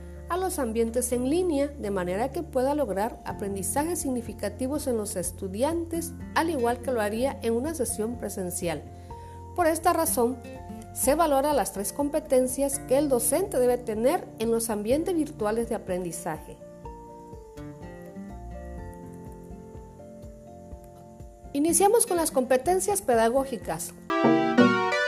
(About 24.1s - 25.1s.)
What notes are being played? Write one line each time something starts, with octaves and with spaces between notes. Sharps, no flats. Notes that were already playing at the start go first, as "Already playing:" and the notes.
Already playing: E4 G4
C#3 E3 A#3
A#2 G3 B3 F#4 A#4
B4 D5